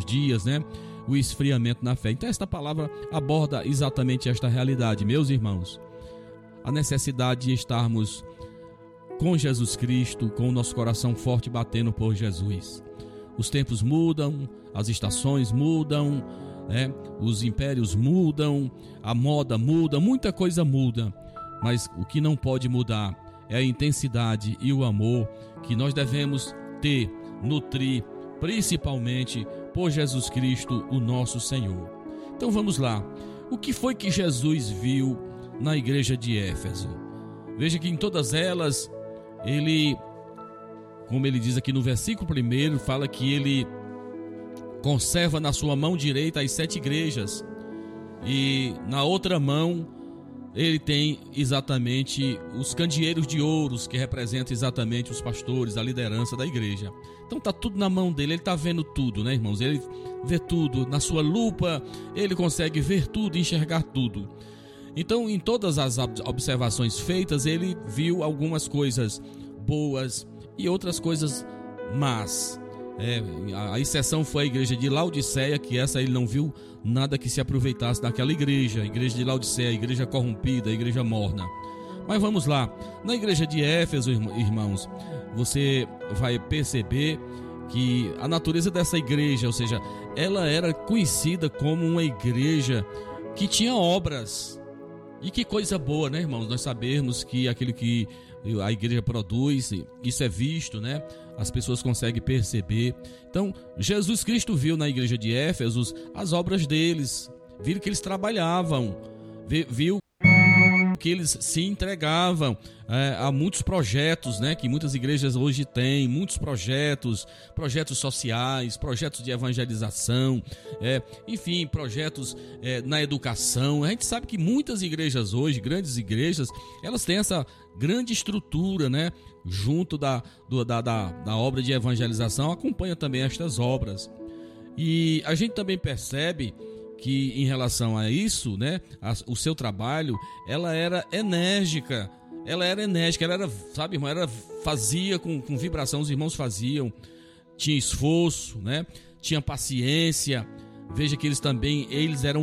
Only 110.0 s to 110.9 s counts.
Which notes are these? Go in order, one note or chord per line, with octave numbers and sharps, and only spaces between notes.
A2 E3 F#3 G3 C#7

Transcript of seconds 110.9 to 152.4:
que eles se entregavam é, a muitos projetos, né, que muitas igrejas hoje têm, muitos projetos, projetos sociais, projetos de evangelização, é, enfim, projetos é, na educação. A gente sabe que muitas igrejas hoje, grandes igrejas, elas têm essa grande estrutura, né, junto da, do, da, da, da obra de evangelização, acompanha também estas obras. E a gente também percebe que em relação a isso, né, a, o seu trabalho, ela era enérgica, ela era enérgica, ela era, sabe, irmão, ela fazia com, com vibração, os irmãos faziam, tinha esforço, né, tinha paciência. Veja que eles também, eles eram